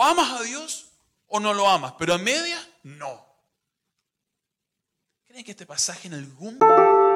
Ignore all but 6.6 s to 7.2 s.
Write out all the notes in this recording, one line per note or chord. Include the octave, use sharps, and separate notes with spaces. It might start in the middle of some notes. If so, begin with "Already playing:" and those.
A4
F5
G4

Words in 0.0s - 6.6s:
amas a Dios o no lo amas, pero a media no. ¿Creen que este pasaje en algún